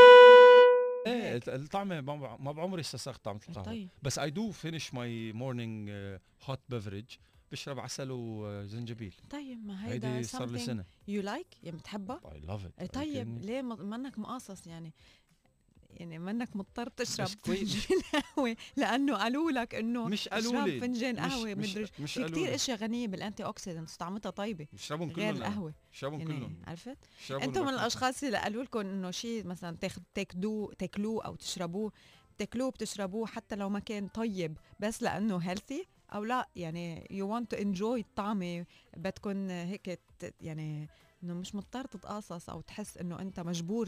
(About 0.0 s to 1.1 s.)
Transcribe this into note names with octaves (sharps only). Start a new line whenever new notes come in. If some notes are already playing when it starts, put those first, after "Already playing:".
Already playing: B4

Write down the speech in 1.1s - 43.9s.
إيه الطعمه ما بعمري استساغت طعمه القهوة. طيب. بس I do finish my morning hot beverage بشرب عسل وزنجبيل طيب ما هيدا صار لي سنة. you like يعني بتحبها اي love it طيب ليه ما- منك مقاصص يعني؟ يعني منك مضطر تشرب. فنجان قهوة. لأنه قالوا لك إنه مش قالوا لي. فنجان قهوة مش- مدري مش في كثير. إشياء غنية بال antioxidants طعمتها طيبة. بشربهم غير كلهم. أنا. القهوة. بشربهم يعني كلهم. عرفت؟ أنتم من. الأشخاص اللي قالوا لكم إنه شيء مثلا تاكلوه تاكلوه أو تشربوه. بتاكلوه بتشربوه حتى لو ما كان طيب بس لأنه healthy أو لا. يعني you want to enjoy الطعمه بدكم هيك يعني إنه مش مضطر تتقاصص أو تحس إنه أنت مجبور